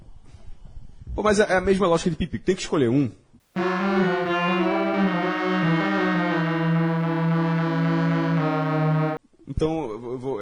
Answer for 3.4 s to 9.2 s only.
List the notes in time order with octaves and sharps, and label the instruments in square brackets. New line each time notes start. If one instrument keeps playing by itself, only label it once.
[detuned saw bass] F#3 [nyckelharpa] F4
[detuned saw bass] G3
[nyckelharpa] F#4
[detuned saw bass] F3
[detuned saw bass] F3 [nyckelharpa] F4
[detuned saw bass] F#3
[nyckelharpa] E4
[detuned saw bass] G3
[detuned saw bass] G3 [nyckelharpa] D#4
[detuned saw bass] F#3
F3
F#3
E3
G3
F#3
F3
E3
[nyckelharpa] D4
D4
C#4
[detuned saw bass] D#3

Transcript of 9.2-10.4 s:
Então, eu vou.